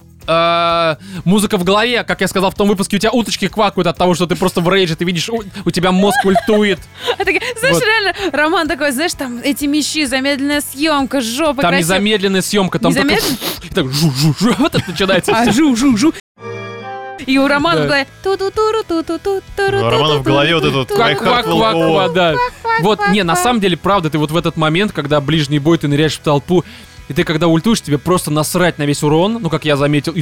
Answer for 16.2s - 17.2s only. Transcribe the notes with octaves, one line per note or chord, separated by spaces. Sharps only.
A2 G3 A#4 D6 G#6
C4 G4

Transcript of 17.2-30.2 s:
И у Романа в голове Романа в голове вот этот вот Квак, квак, квак, квак, да. Вот, не, на самом деле, правда, ты вот в этот момент, когда ближний бой, ты ныряешь в толпу, и ты когда ультуешь, тебе просто насрать на весь урон, ну, как я заметил, и